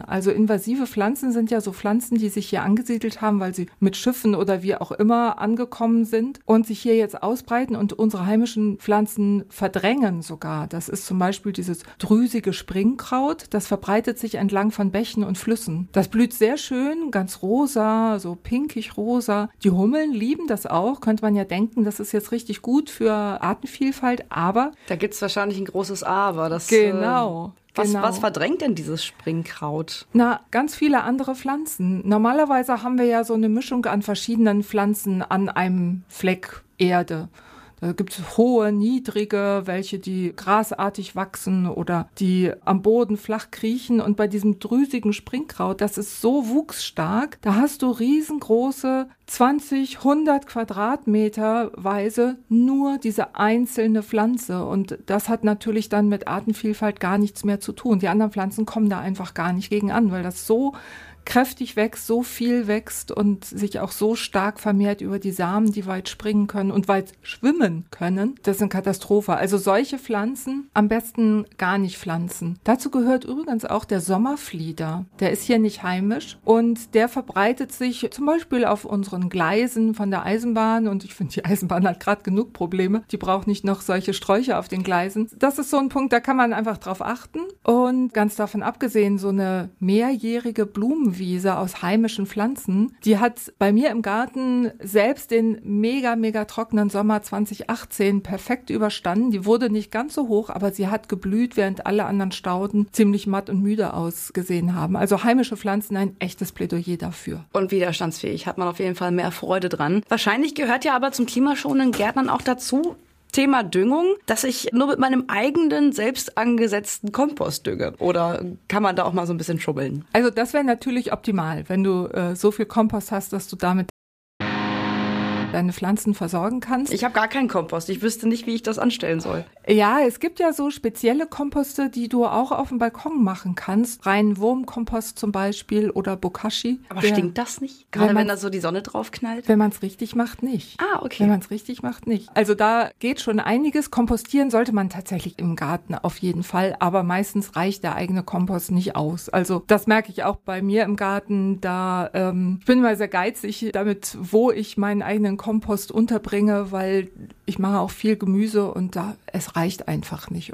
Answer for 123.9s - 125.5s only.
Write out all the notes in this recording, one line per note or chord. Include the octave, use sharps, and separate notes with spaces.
G#2 C3